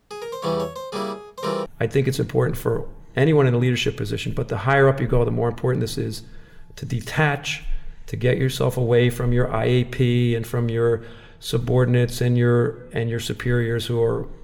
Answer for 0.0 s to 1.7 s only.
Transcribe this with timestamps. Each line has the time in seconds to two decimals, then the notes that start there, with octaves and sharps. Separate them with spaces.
0.11 G#4
0.22 A#4
0.32 C5
0.42 E2 C#3 E3 G3 C#4 C#5
0.60 C#5
0.76 C5
0.92 C#3 G3 A#3 E4 G#4
1.38 C5
1.43 C#3 E3 G3 C4 F4 A#4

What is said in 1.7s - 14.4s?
I think it's important for anyone in a leadership position, but the higher up you go, the more important this is to detach, to get yourself away from your IAP and from your subordinates and your and your superiors who are